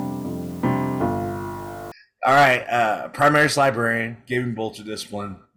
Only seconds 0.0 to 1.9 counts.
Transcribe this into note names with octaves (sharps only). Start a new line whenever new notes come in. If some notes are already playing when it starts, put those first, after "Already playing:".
Already playing: F2 C3 G3 D4
F2
C3 G3 D4
G1 F4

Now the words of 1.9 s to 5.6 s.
all right. Uh, Primaris Librarian, gave him Bolter Discipline.